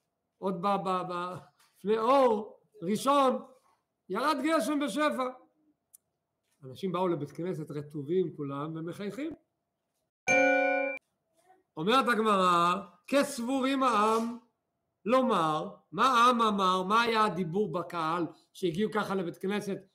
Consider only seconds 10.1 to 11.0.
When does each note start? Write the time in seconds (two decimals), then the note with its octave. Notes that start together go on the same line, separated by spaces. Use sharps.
10.28 C4 C#4 F#5 D7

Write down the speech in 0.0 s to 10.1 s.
עוד ב... ב, ב לפני אור ראשון, ירד גשם בשפע. אנשים באו לבית כנסת רטובים כולם ומחייכים.